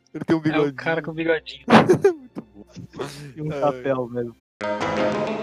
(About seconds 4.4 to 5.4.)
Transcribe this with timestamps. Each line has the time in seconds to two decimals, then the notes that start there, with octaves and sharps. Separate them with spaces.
4.61 G#2 D#4
4.81 G#1 E2 G#2 E3 E4 E5
4.97 G#2 C3 F3 D#4
5.12 D2 G#3
5.27 A3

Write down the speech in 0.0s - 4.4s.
Ele tem um É bigodinho. o cara com bigodinho. E um chapéu, velho.